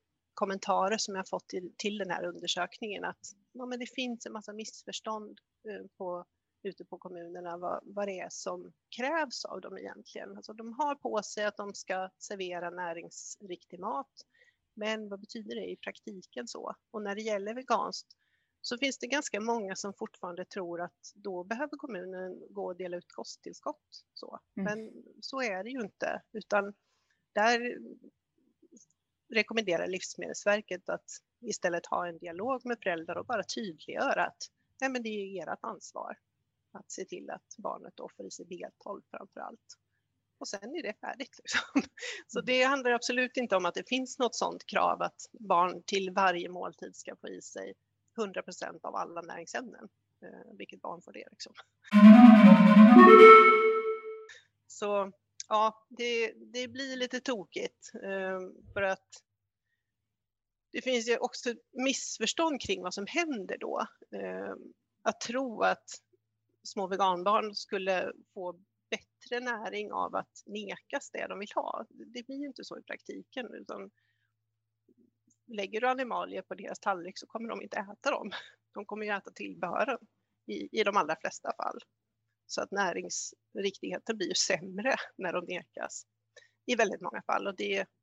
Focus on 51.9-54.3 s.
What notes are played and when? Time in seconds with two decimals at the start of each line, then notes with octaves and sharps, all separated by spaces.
51.93 G#3
52.03 A3
52.13 B3
52.24 A3
52.35 G#3
52.45 F#3
52.55 G#3
52.66 G#3
52.76 A3
52.87 B3
52.97 F#4
53.08 A4
53.18 A4